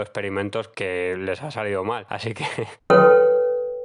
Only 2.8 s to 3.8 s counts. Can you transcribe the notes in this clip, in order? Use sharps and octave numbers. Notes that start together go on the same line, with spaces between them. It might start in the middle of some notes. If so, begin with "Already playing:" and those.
A4 B4 C#5 G5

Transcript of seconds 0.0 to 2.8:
experimentos que les ha salido mal. Así que